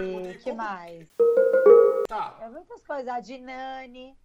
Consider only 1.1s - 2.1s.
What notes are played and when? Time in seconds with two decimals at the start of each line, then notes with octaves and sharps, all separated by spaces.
1.20 A#4
1.37 C5
1.53 C5
1.66 G#4
1.70 A#4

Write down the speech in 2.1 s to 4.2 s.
Tá. É muitas coisas. A de Nani.